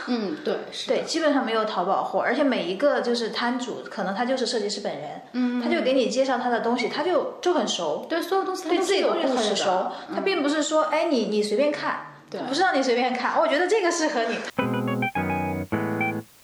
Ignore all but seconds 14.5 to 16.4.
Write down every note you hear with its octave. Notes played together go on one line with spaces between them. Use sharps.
B2 G#3 C4 B4
B4
C#5
G5
F#2 D#3 F#3 B3 G#5
G#5
A2 E3 G#3 B3
G5